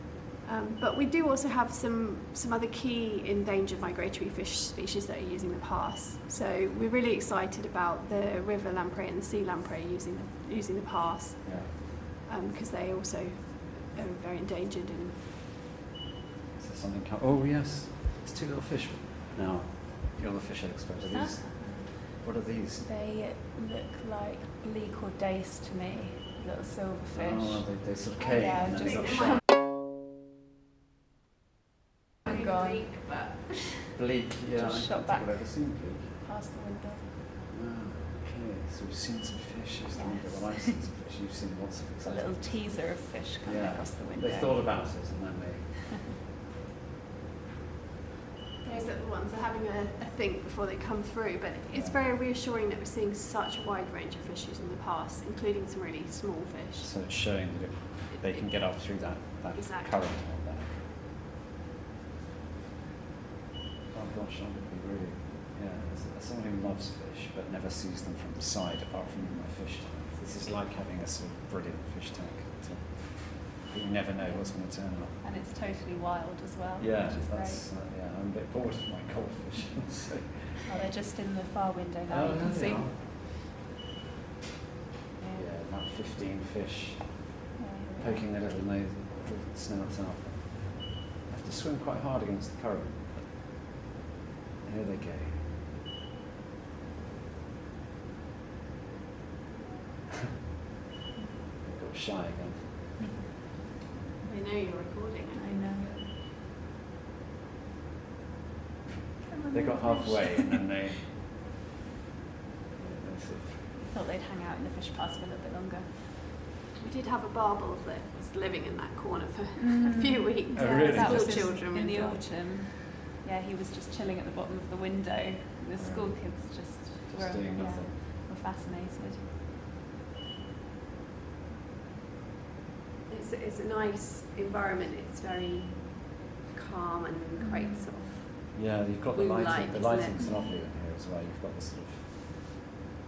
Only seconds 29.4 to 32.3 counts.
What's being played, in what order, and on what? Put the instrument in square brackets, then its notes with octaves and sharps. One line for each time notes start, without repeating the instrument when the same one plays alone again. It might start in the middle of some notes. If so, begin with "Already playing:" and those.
[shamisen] C#3 C#5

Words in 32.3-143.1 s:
haven't gone. Bleak, yeah. Just I shot back. think I've ever seen bleak. Past the window. Ah, okay, so we've seen some fish. Is the window. Yes. Well, I've seen some fish. You've seen lots of It's a little teaser of fish coming yeah. across the window. They thought about it and then they. those the ones are having a, a think before they come through. But it's very reassuring that we're seeing such a wide range of fish in the past, including some really small fish. So it's showing that it, they can get up through that, that Exactly. current out there. Oh gosh, I would be really, yeah, as, as someone who loves fish but never sees them from the side apart from in my fish tank, this is like having a sort of brilliant fish tank. To, you never know what's going to turn up. And it's totally wild as well, Yeah, that's, uh, yeah, I'm a bit bored of my goldfish. so. Oh, they're just in the far window now, Oh, you can see. Yeah. Yeah, about 15 fish Yeah, here we are. poking their little nose, little snouts out. I have to swim quite hard against the current. Here they go. got shy again. They know you're recording. I know. They got halfway and then they. yeah, they sort of- Thought they'd hang out in the fish pass for a little bit longer. We did have a barbel that was living in that corner for a Mm. few weeks. Oh, really? That was School in- children in the window. autumn. Yeah, he was just chilling at the bottom of the window. The school kids just, Just doing yeah, were fascinated. It's, it's a nice environment. It's very calm and quite Mm. sort of. Yeah, you've got the Moonlight, lighting. The isn't it? lighting's lovely in here as well. You've got the sort of